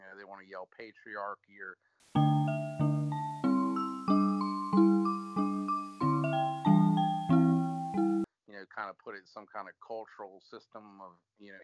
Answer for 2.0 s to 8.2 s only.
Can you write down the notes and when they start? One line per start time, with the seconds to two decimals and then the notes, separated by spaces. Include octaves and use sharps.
2.15 D3 A3 D4 G5
2.48 E5
2.79 D3 A3 D4
3.12 A5
3.44 G3 C4 E4 C6
3.76 E6
4.08 G3 D4 D6
4.41 C6
4.73 G3 E4 C6
5.05 D6
5.36 G3 D4 D6
5.68 D6
6.01 D3 C4 E4 C6
6.24 E5
6.33 G5
6.65 E3 G3 D4 A5
6.97 G5
7.29 E3 C4 E4
7.94 G3 E4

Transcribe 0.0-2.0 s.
know they want to yell patriarchy or